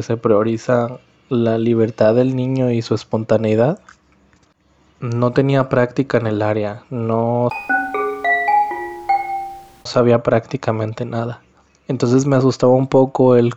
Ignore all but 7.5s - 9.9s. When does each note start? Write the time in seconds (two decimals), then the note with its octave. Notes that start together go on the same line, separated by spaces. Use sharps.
7.51 A5
7.69 C#4
7.94 G#4
8.24 F5
8.48 G#5
8.71 F4
9.09 G5